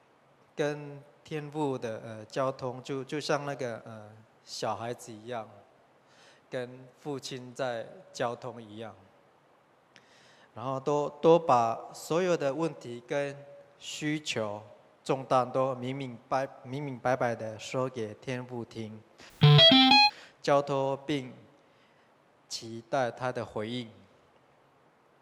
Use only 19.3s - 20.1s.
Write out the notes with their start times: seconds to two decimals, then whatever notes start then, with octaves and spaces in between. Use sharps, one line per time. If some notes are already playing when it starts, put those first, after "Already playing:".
19.43 D3
19.58 E5
19.71 C4
19.91 G#5